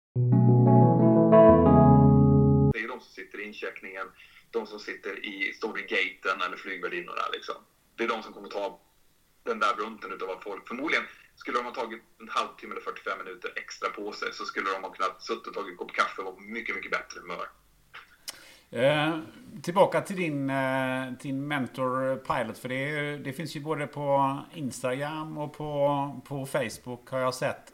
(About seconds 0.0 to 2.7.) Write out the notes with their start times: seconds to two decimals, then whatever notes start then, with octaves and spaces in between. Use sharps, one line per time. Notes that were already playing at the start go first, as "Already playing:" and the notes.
0.16 B2
0.32 F#3 A3 C#4
0.48 B2
0.66 F#3 A3 C#4
0.82 E3
0.99 A3 E4
1.16 E3
1.32 A3 E4
1.48 E2
1.66 C#3 G#3 C#4 G#4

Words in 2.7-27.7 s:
Det är ju de som sitter i incheckningen, de som sitter i, står vid gaten eller flygvärdinnorna. Liksom. Det är de som kommer ta den där brunten utav vad folk förmodligen skulle de ha tagit en halvtimme eller 45 minuter extra på sig så skulle de ha kunnat suttit och tagit en kopp kaffe och vara mycket, mycket bättre humör. Eh, tillbaka till din, eh, din mentor Pilot. För det, det, finns ju både på Instagram och på, på Facebook har jag sett.